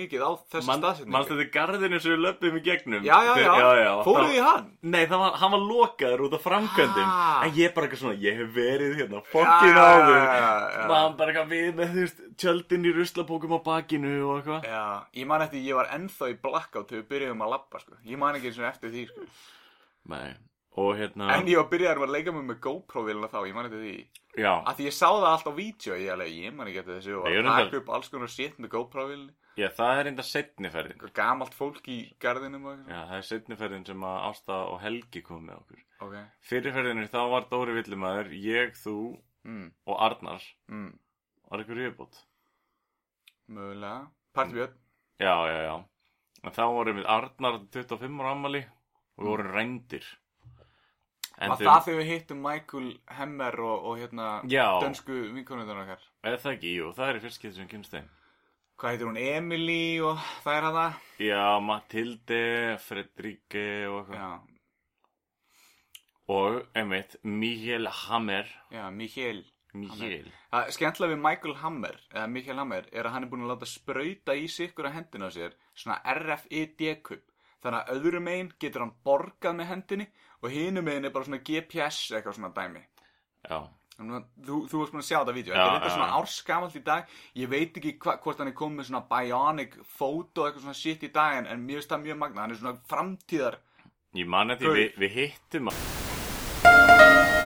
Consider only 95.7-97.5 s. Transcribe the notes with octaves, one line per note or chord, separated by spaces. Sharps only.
F5
F5
D#5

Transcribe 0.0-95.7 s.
mikið á þessu Man, staðsetningu. Manst þetta garðinu sem við löpum í gegnum Já, já, já. já, já Fóruð það- í hann? Nei, það var, hann var lokaður út af framkvæmdum Ah. En ég bara eitthvað svona, ég hef verið hérna já, já, já. Maður bara eitthvað við með þú veist Tjöldin í ruslapókum á bakinu og eitthvað Já, ég man eftir, ég var ennþá í blackout að og hérna En ég var byrjaður að leika mig með GoPro-vilna þá, ég man eftir því. já, Af því ég sá það allt á vídeo, ég alveg, ég man ekki þessu og að taka upp alls konar shit með GoPro-vilni. já, það er enda setniferðin Gamalt fólk í eitthvað. já, það er setniferðin sem að Ásta og Helgi kom með okkur Ok. fyrirferðinni þá var Dóri Villimæður ég, þú Mm, og Arnar mm, var ykkur viðbútt mögulega. Partibjörn. já, já, já en þá vorum við Arnar 25 ára ammali og við vorum rændir Var það þegar við hittum Michael Hemmer og, og hérna Já. dönsku vinkonundar okkar? eða það ekki, jú, það er fyrst getur sem kynst þeim Hvað heitir hún? Emily og það er hana? já, Matilde, Fredrike og eitthvað Já, og, einmitt, Miguel Hammer já, Michael. Miguel Það skemmtilega við Michael Hammer, eða Michael Hammer, er að hann er búin að láta sprauta í sikkur að hendina sér svona RFID-kupp. Þannig að öðrum megin getur hann borgað með hendinni og hinum megin er bara svona GPS eitthvað svona dæmi. já, Þú, þú varst búin að sjá þetta vídeo, þetta er eitthvað svona árskamalt í dag. Ég veit ekki hva, hvort hann er komið með svona bionic photo eitthvað svona shit í dag en, mér finnst það mjög magna, hann er svona framtíðar ég man Gaur. við, við hittum